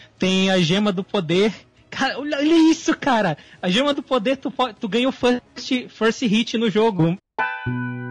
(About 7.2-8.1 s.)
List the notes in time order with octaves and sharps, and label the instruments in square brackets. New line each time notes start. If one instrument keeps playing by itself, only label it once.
[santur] B4 G5 [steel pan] A5 E6
[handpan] B2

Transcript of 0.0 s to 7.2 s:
Tem a gema do poder. Cara, olha, isso, cara! A gema do poder, tu, tu ganha o first, first hit no jogo.